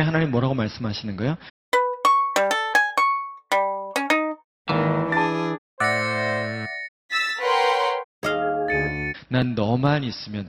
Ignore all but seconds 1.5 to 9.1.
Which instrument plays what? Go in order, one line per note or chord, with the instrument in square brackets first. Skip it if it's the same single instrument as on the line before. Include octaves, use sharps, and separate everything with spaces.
[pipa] B4
C#6
G3
A4
G#5
C#6
G3
C#4
D#4
[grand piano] G#1 A#3 [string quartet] D#3 [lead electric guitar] E3
[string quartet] D4 G#4 [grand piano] A5 A6
[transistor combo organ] A2 [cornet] C5 [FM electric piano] D5 E5 F#5 [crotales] A6 A#6 C#7
[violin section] E6 A6 B6
A#4 B4 C#5 F#5 G5 C6
[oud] D#2 D#5 F5 [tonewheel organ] G#4
[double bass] D2 D3 [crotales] A6 C#7 D#7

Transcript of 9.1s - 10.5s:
난 너만 있으면